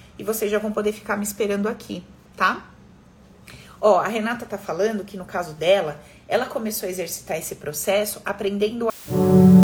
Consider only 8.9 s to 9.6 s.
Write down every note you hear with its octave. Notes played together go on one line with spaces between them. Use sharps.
G2 D3 F#3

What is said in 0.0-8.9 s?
e vocês já vão poder ficar me esperando aqui, tá? Ó, a Renata tá falando que no caso dela, ela começou a exercitar esse processo aprendendo